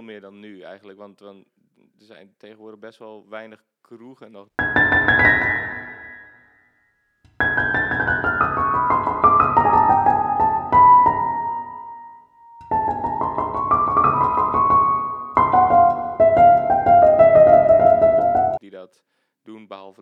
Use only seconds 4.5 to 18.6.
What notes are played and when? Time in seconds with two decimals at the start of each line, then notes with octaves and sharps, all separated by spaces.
4.59 G#6
4.76 A6
4.92 A6
5.08 G#6
5.19 B6
5.25 A#6
5.42 B6
7.40 G#6
7.57 G6
7.74 A6
7.91 G#6
8.00 G6
8.07 F#6
8.24 F6
8.41 D#6
8.57 C#6
8.74 B5
8.90 C6
9.07 C6
9.24 D6
9.40 D#6
9.57 A#5
9.65 G#5
9.73 A5
9.89 G5
10.06 G#5
10.40 A5
10.72 B5
11.06 A#5
12.71 A5
12.88 G#5
13.04 A#5
13.21 C6
13.38 C6
13.55 C#6
13.71 D6
13.88 C#6
13.97 D6
14.04 D#6
14.13 B5
14.21 C6
14.37 C6
14.54 C#6
14.70 C#6
15.37 C6
15.53 F#5
15.70 F5
16.20 E5
16.37 F5
16.70 G5
16.86 F5
17.02 D#5
17.19 E5
17.35 D#5
17.47 F5
17.52 E5
17.69 E5
17.80 F5
17.85 E5
18.02 E5
18.19 F5
18.35 F#5